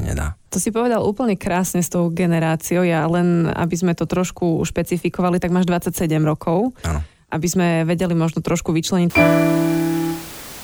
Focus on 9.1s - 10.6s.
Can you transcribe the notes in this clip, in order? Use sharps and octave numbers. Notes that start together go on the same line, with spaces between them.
E3 D4 E4 D7